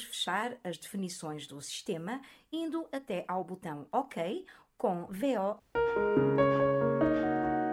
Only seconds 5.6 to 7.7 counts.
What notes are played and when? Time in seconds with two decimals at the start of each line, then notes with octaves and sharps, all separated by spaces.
5.75 A#4
5.96 G#3
6.17 C#3
6.38 C#5
6.60 C#5
6.81 A#3
7.01 D#4
7.23 F#4
7.44 F#4